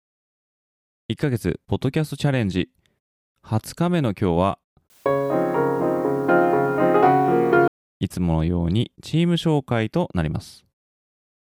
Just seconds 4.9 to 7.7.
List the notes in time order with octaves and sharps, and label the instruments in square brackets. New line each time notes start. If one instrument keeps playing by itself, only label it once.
[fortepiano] C#3 C#5
F3 C4 D#4
C#3 A#4
F3 C4 D#4
C#3
F3 C4 D#4 F4
C#3
F3 C4 D#4
G#4
C#3 F#4
F3 A#3
C#3 F4